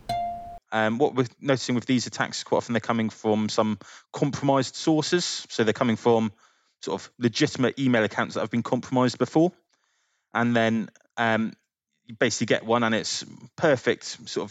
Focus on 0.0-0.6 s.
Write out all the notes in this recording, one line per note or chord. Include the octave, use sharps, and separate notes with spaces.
F5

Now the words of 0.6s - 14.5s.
Um, what we're noticing with these attacks, quite often they're coming from some compromised sources. So they're coming from sort of legitimate email accounts that have been compromised before. And then um, you basically get one and it's perfect sort